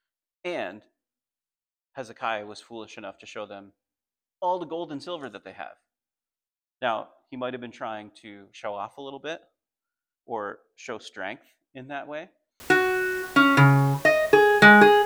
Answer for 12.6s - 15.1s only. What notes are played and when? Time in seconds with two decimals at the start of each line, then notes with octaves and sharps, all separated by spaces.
12.70 F#4
13.36 C#4
13.57 C#3
14.05 D#5
14.33 G#4
14.62 G#3
14.81 G#4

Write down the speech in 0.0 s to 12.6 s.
And Hezekiah was foolish enough to show them all the gold and silver that they have. Now, he might have been trying to show off a little bit or show strength in that way,